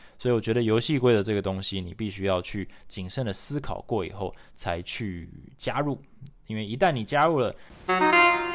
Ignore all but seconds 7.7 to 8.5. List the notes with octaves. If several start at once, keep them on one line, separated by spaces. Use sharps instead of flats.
F#3
D#4
F4